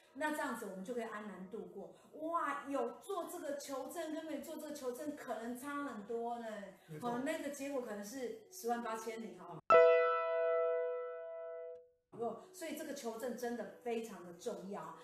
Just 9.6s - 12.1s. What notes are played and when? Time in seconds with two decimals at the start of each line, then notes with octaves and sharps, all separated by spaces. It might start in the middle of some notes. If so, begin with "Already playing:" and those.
9.70 B4 E5 E6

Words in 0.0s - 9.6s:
那这样子我们就可以安然度过。哇，有做这个求证跟没做这个求证可能差很多呢。哦，那个结果可能是十万八千里哈。